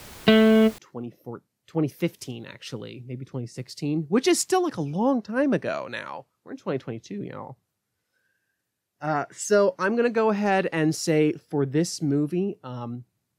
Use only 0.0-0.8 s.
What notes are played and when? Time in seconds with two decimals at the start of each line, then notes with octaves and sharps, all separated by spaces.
0.28 A3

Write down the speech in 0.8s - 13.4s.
2014. 2015 actually maybe 2016 which is still like a long time ago now. We're in 2022 y'all. Uh, so i'm gonna go ahead and say for this movie um,